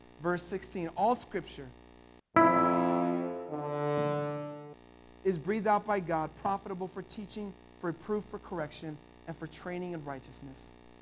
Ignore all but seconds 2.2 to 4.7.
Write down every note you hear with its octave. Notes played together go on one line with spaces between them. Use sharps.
F2 E4
D3